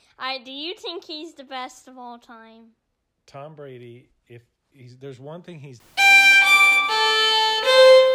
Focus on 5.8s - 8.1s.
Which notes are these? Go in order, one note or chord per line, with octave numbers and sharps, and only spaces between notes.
G5
D6
A4
C5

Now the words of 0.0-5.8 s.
I do you think he's the best of all time? Tom Brady, if he's there's one thing he's